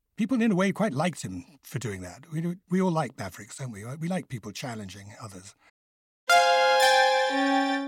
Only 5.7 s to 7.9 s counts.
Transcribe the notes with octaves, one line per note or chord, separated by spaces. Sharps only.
C5 F5 G#5
G5 A6
C#4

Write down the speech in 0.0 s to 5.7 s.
people in a way quite liked him for doing that. We, we all like mavericks, don't we? Uh, we like people challenging others.